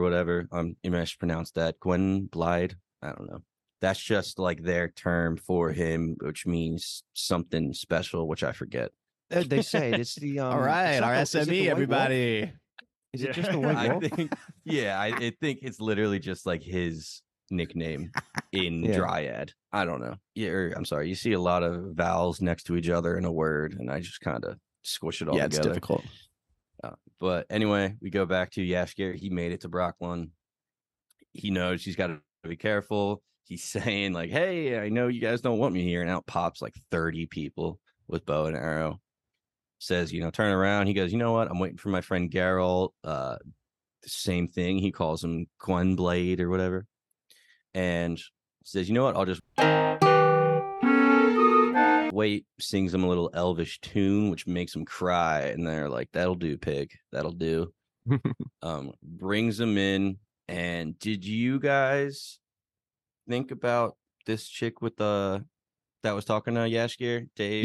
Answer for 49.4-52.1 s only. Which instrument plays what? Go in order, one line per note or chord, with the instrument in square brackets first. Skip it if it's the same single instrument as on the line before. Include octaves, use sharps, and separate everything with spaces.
[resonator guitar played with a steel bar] D#3 C4 [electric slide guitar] A#4 D#5 G#5
[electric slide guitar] D#3 B4 [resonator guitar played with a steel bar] G4
[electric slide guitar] B3 [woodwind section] C#4 [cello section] A4 A#4
[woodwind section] F4 F#4 D#6
[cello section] A#3 D#4 [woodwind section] C5 F#5 A5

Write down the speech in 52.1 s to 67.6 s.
wait. Sings him a little elvish tune, which makes him cry. And they're like, "That'll do, pig. That'll do." um, brings him in. And did you guys think about this chick with the that was talking to Jaskier, Dave,